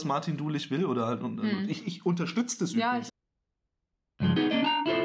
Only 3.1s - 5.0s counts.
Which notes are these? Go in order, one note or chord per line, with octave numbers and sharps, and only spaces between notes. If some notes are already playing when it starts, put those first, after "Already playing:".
C#2 G2 F3 G#3
B3 D#4 G#4
A#3 C#4 D4 D5 D#5
D4 A5 A#5
E4 F4 A4 C5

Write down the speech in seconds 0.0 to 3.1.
Martin Dulich will, oder halt, und, und ich, ich unterstütze das Hm. Ja, übrigens.